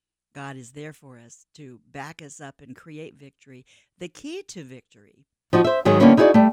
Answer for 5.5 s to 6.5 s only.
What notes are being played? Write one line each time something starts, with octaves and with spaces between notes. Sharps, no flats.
F3 D#4 F#4
C5 E5
G#2 D#3 F#3 G#3 G#4
D3 G3 A#3 B3 C#4 E4
D#4 E4 F#4 G#4 C#5 D5
G3 A3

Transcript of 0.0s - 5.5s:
God is there for us to back us up and create victory. The key to victory